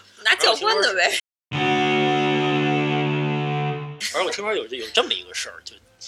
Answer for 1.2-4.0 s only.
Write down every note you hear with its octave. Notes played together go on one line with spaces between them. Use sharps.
D3 F#4